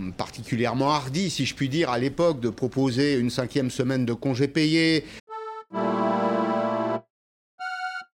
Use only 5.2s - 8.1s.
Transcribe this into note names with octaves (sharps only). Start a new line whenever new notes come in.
A4
A#2 G3 A3 E4
F#5 F6